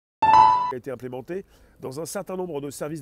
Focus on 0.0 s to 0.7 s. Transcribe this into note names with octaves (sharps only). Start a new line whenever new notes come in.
A5
B5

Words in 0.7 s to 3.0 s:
a été implémentée dans un certain nombre de services